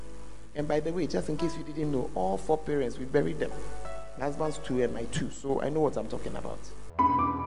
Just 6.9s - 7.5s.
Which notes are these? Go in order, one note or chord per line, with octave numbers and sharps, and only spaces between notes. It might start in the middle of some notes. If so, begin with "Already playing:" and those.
Already playing: E2
B5
B2
D6